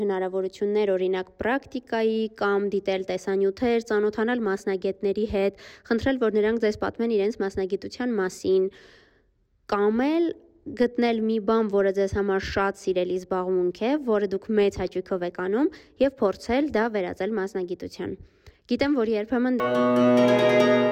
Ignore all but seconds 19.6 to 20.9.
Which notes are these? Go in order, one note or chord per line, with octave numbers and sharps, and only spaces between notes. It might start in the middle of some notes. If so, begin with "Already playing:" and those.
Already playing: B2 F#4 F#5
B3
B2
G#3 A#4 A#5
G#4 G#5
B2 A#4 A#5
G#4 G#5
B3 A#4 A#5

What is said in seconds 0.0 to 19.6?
հնարավորություններ, օրինակ պրակտիկայի կամ դիտել տեսանյութեր, ծանոթանալ մասնագետների հետ, խնդրել, որ նրանք ձեզ պատմեն իրենց մասնագիտության մասին, կամ էլ գտնել մի բան, որը ձեզ համար շատ սիրելի զբաղմունք է, որը դուք մեծ հաճույքով եք անում եւ փորձել դա վերածել մասնագիտության։ Գիտեմ, որ երբեմն